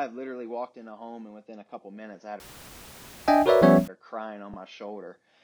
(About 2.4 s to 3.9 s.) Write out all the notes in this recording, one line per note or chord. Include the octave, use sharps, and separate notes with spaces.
D4 D#5 E5 G5 G#5
F#4 A#4 B4 C#5 D5 E5
F3 G3 B3 C#4 C#5 E5